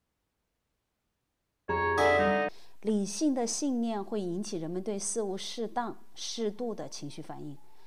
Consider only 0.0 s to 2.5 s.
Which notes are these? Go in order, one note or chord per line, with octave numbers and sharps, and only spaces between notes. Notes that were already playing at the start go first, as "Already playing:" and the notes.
F2 G4 G#4 C#5 A#5
D3 D#5 E5 G#5
G3 D#4